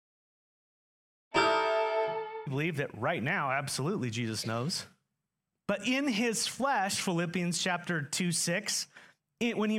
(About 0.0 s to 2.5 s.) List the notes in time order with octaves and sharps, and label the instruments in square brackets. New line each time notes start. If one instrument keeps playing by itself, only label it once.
[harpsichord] D4 E4 G4 [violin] A4 [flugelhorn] E5 [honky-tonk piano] A#5 D#6 F6